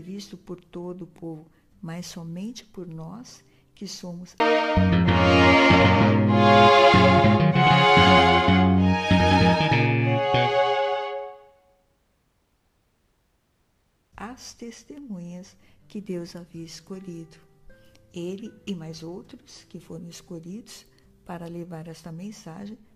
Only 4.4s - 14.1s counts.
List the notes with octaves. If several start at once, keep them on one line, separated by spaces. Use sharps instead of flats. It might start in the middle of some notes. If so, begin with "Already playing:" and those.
Already playing: A#3 D#4 A#4 D#5
F#2
F2 G#2
F2 G#2 A#3 C#4 F4 A#4 D#5
F2 G#2
G#2
F#2 A#2
G#2 B2
F4 G#4 C#5 F5
F#2 A#2
C#3
G#2 B2
D#3 F#3
C#3 F3 F4 G#4 C#5 F#5
D#3
C#3 F3
F2 G#2
F#2
F2
F#2
D#4 A#4 D#5 G#5
F#2
F2
F#2
F2 G#2
D#3
A#2 C#3
G#4 C#5 F#5
B2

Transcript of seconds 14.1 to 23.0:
as testemunhas que Deus havia escolhido. Ele e mais outros que foram escolhidos para levar esta mensagem